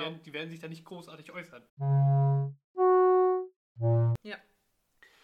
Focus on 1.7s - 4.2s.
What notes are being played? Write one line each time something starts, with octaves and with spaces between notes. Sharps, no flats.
C#3
F#4
A#2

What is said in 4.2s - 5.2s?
Ja.